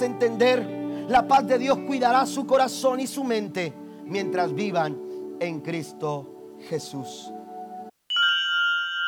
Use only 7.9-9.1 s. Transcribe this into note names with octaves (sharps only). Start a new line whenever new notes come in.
F#7
F6
G6
F7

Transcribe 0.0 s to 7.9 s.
entender. La paz de Dios cuidará su corazón y su mente mientras vivan en Cristo Jesús.